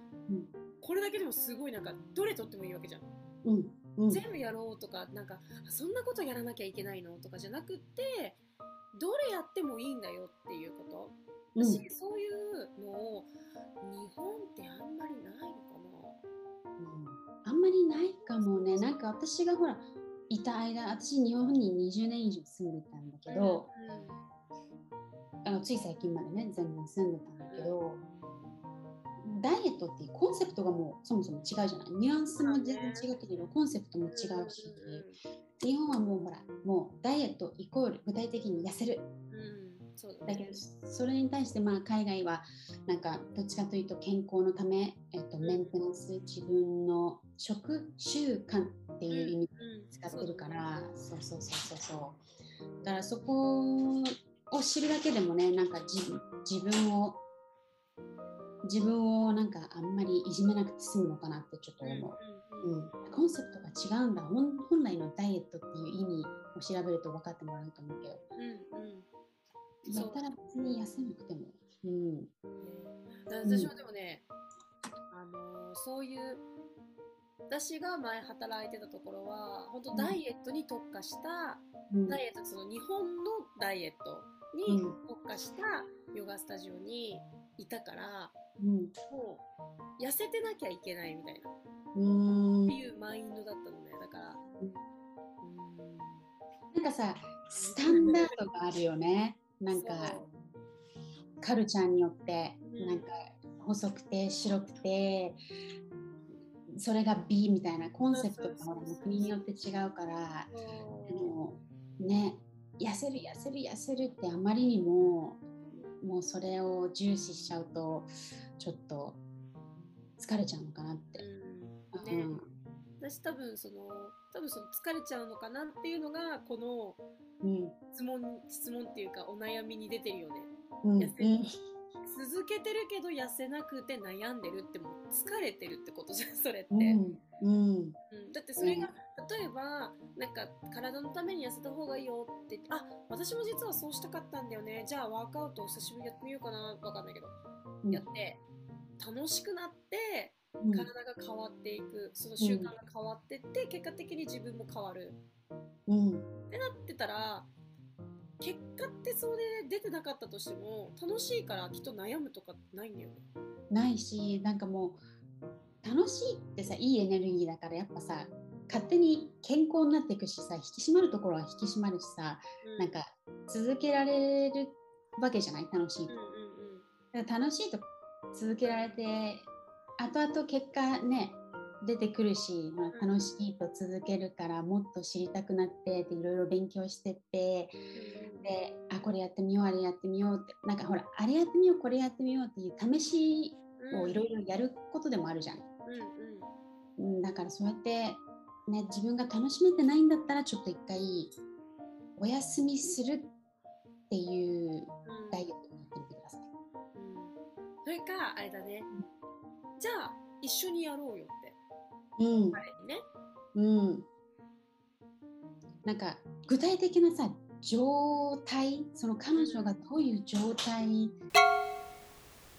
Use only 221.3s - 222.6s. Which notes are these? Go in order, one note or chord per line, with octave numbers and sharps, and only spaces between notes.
G#4 F5 F#5 C#6 F6 C#7